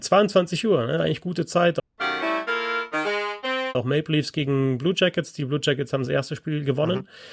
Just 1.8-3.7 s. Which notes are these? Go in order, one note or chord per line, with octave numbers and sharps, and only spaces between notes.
F#2 D#3 A3 G4 F5 F#5
G3 A3 C#4 E4
A#3 E4 F4 A4 A#4
D#3
G#3
C4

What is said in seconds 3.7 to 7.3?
Auch Maple Leafs gegen Blue Jackets. Die Blue Jackets haben das erste Spiel gewonnen.